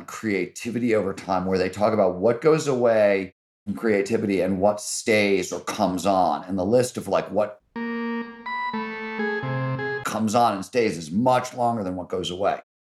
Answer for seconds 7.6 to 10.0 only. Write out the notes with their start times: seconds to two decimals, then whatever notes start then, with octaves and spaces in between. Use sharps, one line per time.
7.76 A#3
8.46 B5
8.74 A3
9.19 G#4
9.43 C3
9.79 G#4